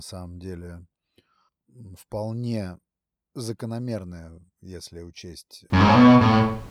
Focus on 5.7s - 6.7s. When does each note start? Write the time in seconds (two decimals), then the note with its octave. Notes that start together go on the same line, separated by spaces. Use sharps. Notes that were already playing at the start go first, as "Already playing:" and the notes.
5.73 F#2
5.80 G#2
5.88 A2
5.96 B2
6.21 A2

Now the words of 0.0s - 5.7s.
самом деле вполне закономерны, если учесть